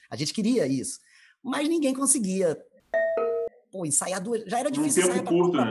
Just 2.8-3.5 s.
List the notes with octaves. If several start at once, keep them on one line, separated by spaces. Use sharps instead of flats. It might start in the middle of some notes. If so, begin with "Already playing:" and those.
E5
A#4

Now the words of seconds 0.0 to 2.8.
A gente queria isso, mas ninguém conseguia.